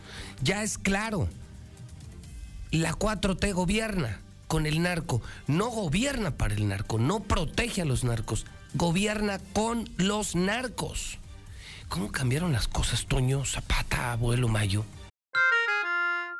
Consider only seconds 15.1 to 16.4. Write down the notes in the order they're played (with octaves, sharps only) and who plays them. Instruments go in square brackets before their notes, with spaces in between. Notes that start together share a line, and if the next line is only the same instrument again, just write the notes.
[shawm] C5 [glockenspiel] F6
[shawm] A#4
G#4
F4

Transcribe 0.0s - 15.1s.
Ya es claro, la 4T gobierna con el narco, no gobierna para el narco, no protege a los narcos, gobierna con los narcos. ¿Cómo cambiaron las cosas, Toño, Zapata, abuelo Mayo?